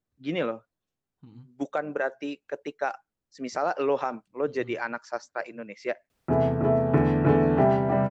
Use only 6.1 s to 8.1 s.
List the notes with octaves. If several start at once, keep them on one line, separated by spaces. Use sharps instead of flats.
E2 C3 A3 E4
E2 C3 A3 E4
E2 D3 A3
E2 D3 A3
C3 G3 E4 G4
C3 G3 E4 G4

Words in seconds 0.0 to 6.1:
gini loh, Mm-mm. bukan berarti ketika misalnya lo ham, lo Mhm. jadi anak sastra Indonesia,